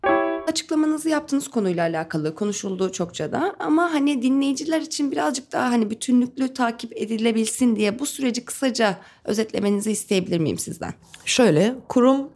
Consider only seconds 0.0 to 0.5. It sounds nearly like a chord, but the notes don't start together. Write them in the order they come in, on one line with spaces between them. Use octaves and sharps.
G4 C#5 E4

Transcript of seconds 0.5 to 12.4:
açıklamanızı yaptığınız konuyla alakalı konuşuldu çokça da ama hani dinleyiciler için birazcık daha hani bütünlüklü takip edilebilsin diye bu süreci kısaca özetlemenizi isteyebilir miyim sizden? Şöyle kurum